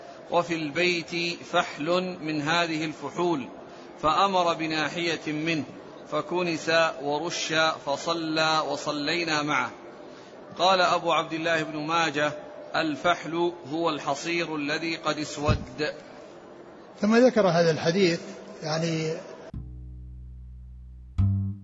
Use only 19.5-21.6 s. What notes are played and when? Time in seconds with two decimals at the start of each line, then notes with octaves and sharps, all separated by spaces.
19.54 B1
21.18 G2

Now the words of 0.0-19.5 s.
وفي البيت فحل من هذه الفحول فأمر بناحية منه فكنس ورش فصلى وصلينا معه. قال أبو عبد الله بن ماجه الفحل هو الحصير الذي قد اسود. ثم ذكر هذا الحديث يعني